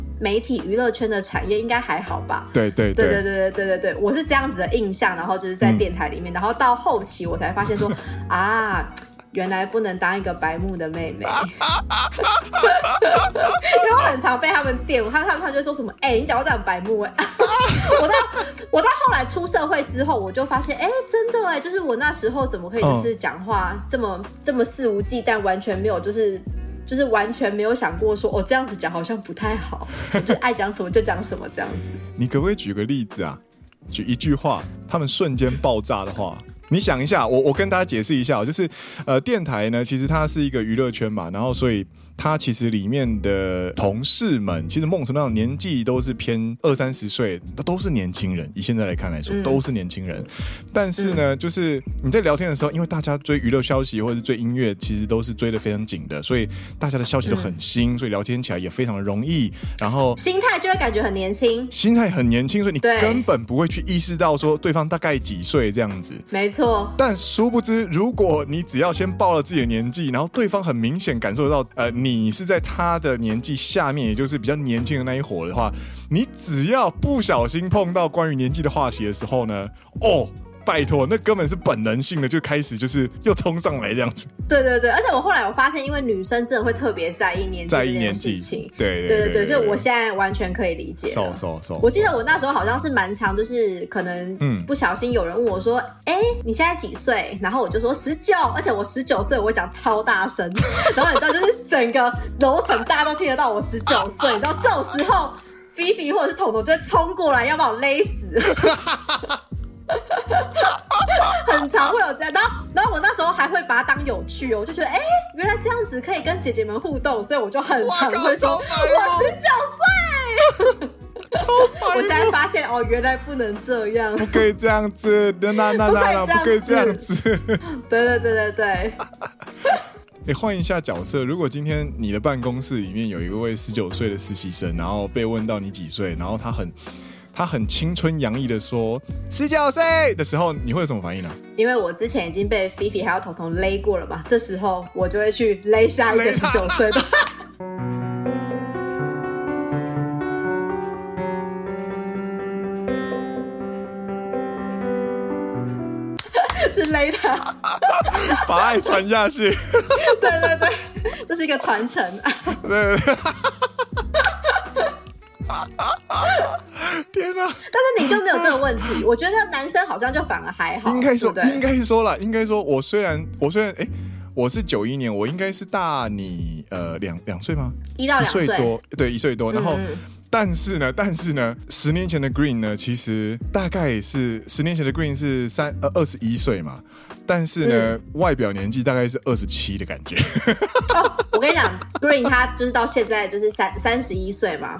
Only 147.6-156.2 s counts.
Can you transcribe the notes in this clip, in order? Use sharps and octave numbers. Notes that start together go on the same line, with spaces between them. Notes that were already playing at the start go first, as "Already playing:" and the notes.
Already playing: F#3
B2
B2
C4
C4
F#4
D3
F#4
D4
D3
D3
F#4
F#3
G4
G4
F#3
F#3
G3
G3
G3
G3
G3
C4
C4
C4
G3
G3
G3
C4
G3
B3
G3
D4
B2
E4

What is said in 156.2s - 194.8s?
去勒他，把爱传下去。对对对，这是一个传承。对，对，对。天哪！但是你就没有这个问题？我觉得男生好像就反而还好。应该说，应该说了，应该说，我虽然，我虽然，哎。我是九一年，我应该是大你呃两两岁吗？一到两岁多，对，一岁多。然后，嗯、但是呢，但是呢，十年前的 Green 呢，其实大概是十年前的 Green 是三呃二十一岁嘛。但是呢，嗯、外表年纪大概是二十七的感觉。哦、我跟你讲，Green 他就是到现在就是三三十一岁嘛。